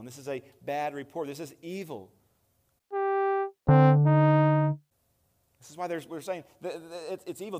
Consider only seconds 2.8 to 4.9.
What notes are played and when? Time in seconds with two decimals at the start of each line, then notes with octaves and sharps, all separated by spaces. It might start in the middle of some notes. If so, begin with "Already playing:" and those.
2.93 G4
3.68 D3 C4
4.07 D#4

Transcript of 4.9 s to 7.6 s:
This is why we're saying it's evil.